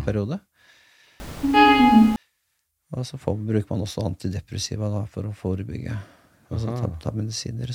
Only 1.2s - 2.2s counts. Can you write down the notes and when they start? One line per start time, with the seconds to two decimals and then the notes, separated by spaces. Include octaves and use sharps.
1.43 C#4
1.54 D4 G#4
1.67 C#4
1.79 B3
1.92 A3